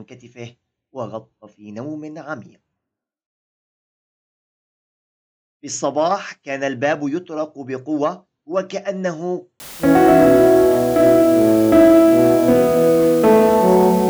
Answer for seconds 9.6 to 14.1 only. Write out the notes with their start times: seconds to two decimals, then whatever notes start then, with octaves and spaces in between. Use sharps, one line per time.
9.82 E3 C#4
9.95 F#4
10.08 E4
10.20 B2 E4
10.96 B2 E4
11.34 A2
11.72 E4
12.10 B2
12.48 E3 B3
13.23 A3
13.62 F#3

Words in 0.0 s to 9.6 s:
كتفه وغط في نوم عميق. في الصباح كان الباب يطرق بقوة وكأنه